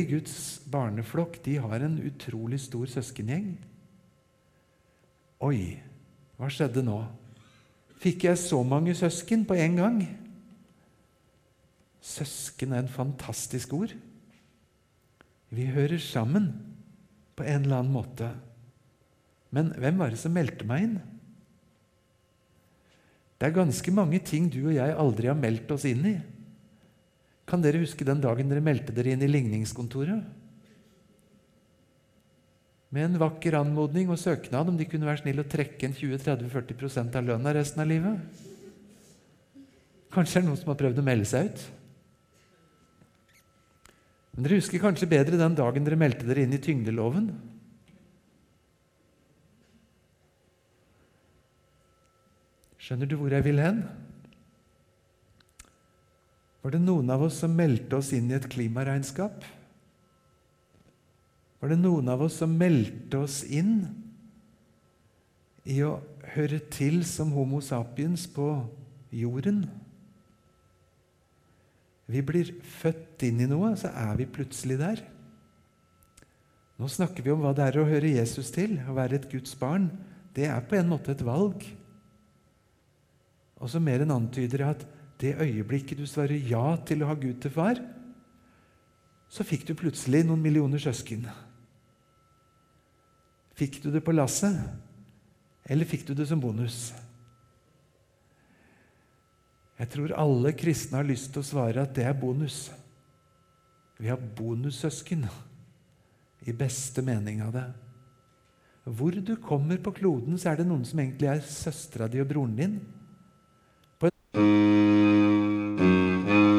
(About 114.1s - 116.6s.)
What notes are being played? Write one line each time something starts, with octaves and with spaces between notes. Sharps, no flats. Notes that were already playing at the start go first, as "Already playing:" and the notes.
G#2
F#2
G#2